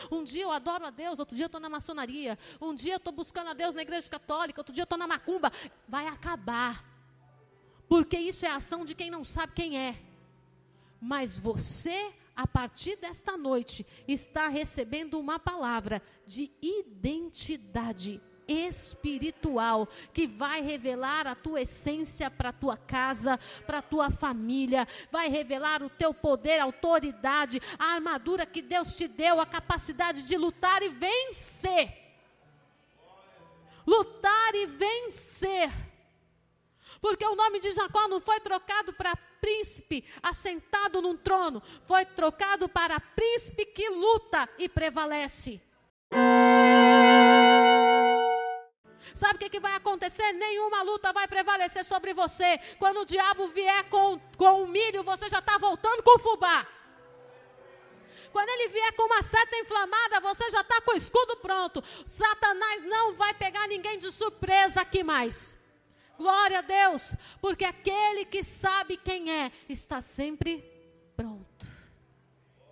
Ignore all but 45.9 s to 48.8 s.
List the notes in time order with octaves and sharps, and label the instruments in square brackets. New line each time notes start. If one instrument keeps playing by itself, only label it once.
[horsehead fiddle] B3 C5 [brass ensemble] A#4 F#5